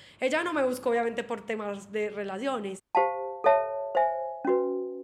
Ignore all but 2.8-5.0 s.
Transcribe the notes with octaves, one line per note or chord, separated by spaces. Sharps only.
G4 C5 F5 A5
A4 C#5 E5 A5
C5 E5 G#5
C#4 F#4 B4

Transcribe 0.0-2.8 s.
Ella no me buscó, obviamente, por temas de relaciones.